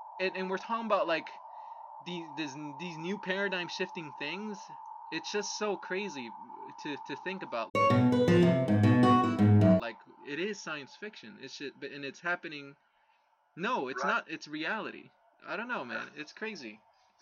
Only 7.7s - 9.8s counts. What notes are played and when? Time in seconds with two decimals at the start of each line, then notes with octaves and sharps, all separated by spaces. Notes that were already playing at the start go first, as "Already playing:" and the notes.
7.75 C#5
7.90 B2
8.12 B4
8.28 F3
8.43 C3
8.68 G#2
8.83 B2
9.03 F#4
9.24 E4
9.39 G#2
9.61 F#2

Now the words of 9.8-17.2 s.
Like it is science fiction. It's just, but and it's happening. No it's Right. not. It's reality. I don't know man. It's crazy